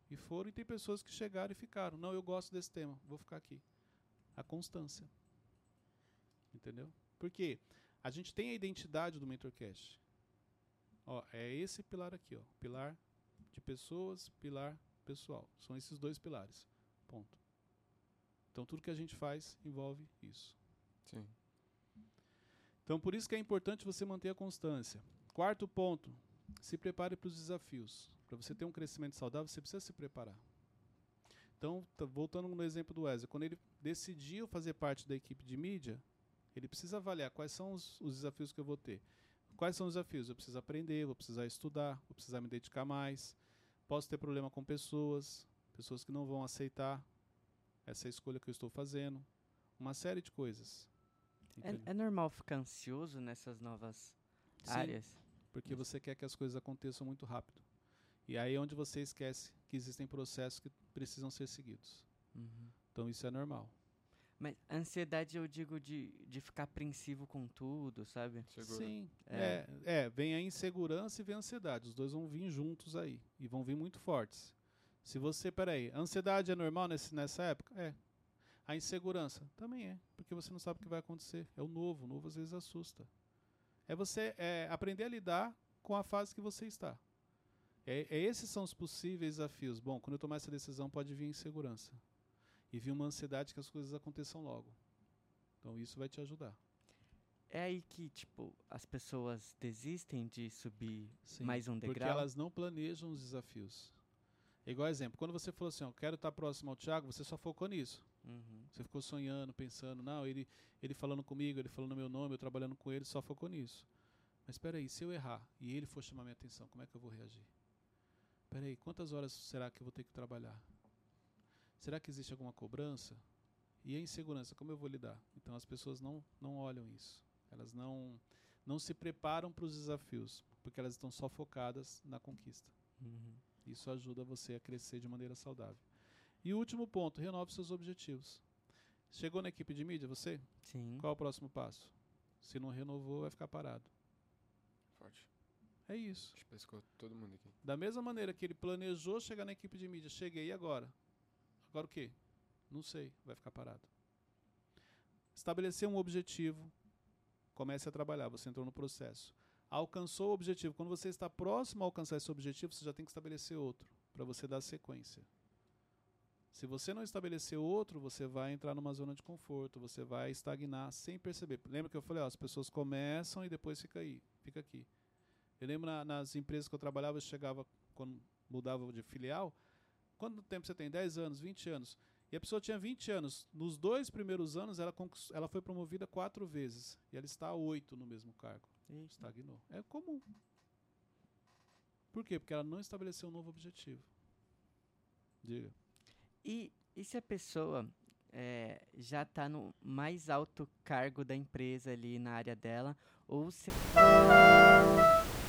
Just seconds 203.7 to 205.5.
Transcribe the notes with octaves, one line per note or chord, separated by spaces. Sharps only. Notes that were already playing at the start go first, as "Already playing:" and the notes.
A2 E3 G3 E5
F5
E5